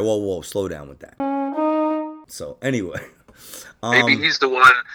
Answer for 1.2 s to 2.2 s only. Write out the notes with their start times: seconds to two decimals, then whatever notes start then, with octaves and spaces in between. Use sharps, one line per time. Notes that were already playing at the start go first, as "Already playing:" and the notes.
Already playing: C#4
1.55 D#4